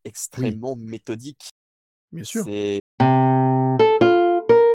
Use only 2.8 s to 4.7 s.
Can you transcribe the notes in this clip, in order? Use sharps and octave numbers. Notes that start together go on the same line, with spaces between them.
C3
A4
F4
A#4